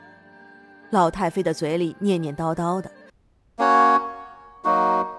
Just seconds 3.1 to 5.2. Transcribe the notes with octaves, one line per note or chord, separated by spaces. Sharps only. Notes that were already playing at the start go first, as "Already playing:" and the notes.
A#3 C#4 F#4 C#5
F#3 A#3 D#4 F#4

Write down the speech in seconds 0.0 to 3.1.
老太妃的嘴里念念叨叨的，